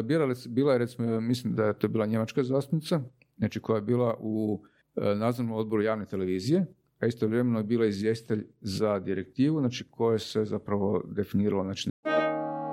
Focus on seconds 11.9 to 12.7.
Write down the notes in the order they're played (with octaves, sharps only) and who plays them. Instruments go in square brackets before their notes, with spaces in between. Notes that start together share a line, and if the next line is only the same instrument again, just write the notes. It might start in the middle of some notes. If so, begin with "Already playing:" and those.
[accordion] D#3 A#3 C#4 [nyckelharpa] D#4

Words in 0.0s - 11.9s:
bila, je- bila je recimo, mislim da je to bila njemačka zastupnica, znači koja je bila u nadzornom odboru javne televizije a istovremeno je bila izvjestitelj za direktivu, znači koje se zapravo definiralo znači